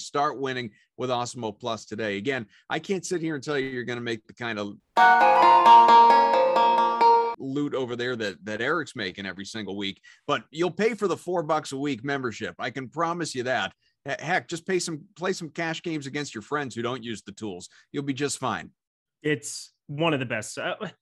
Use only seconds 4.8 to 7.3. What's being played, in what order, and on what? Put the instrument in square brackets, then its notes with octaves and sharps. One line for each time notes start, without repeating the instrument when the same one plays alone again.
[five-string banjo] A#3 [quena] F#5
[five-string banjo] F3 [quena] G#5
[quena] B5
[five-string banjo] F4 [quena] A#5
[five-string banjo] A#3 [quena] A#5
[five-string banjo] A#3
C#4
F3
A#3
A#3
A#4